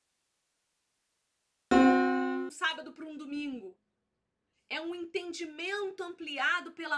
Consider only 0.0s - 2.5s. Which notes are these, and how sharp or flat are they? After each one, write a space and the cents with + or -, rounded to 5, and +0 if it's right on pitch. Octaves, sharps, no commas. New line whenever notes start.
C4 +0 F#4 -35